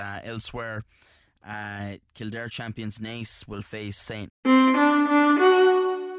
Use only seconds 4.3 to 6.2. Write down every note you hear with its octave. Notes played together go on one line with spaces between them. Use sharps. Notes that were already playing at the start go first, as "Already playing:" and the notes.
C4
D4
D4
F#4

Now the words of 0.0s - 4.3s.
Uh, elsewhere, uh, Kildare champions Naas will face St.